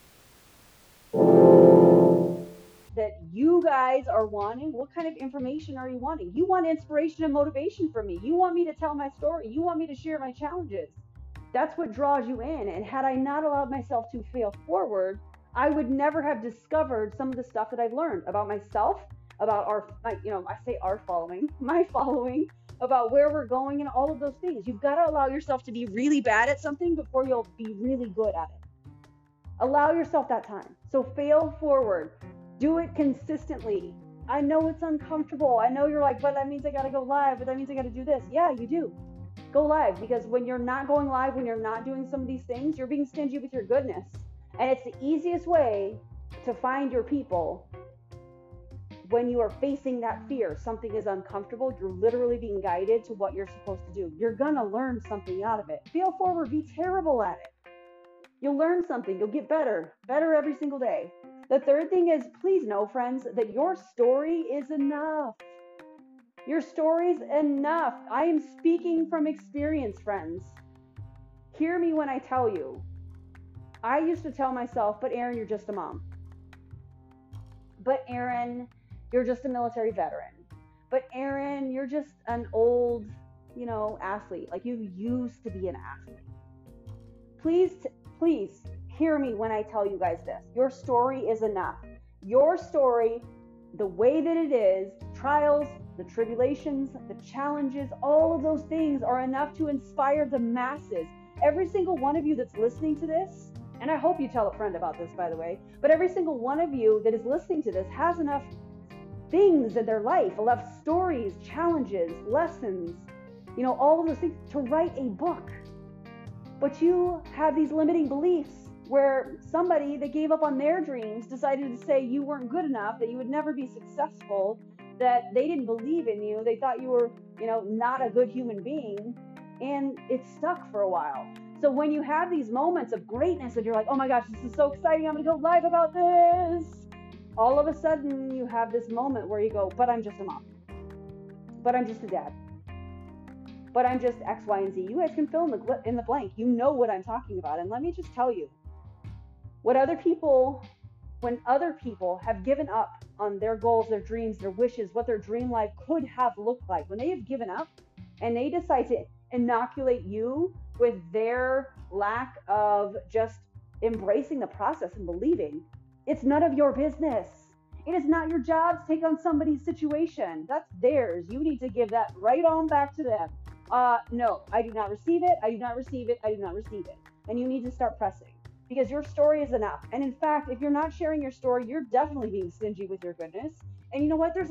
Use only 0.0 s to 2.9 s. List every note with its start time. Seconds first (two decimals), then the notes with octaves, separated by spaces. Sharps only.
1.15 G#2 C3 E3 F3 G3 A4